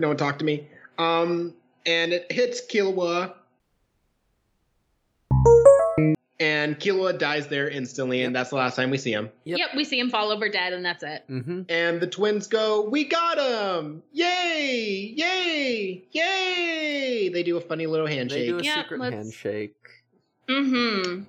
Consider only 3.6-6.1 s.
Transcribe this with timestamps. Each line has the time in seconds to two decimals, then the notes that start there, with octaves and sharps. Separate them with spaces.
5.31 C2
5.46 A#4
5.65 C#5
5.79 E5
5.98 D#3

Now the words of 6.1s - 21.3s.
and Killua dies there instantly, and that's the last time we see him. Yep. Yep. we see him fall over dead, and that's it. hmm And the twins go, "We got him! Yay! Yay! Yay!" They do a funny little handshake. They handshake, do a Yeah, secret let's- handshake. Mm-hmm.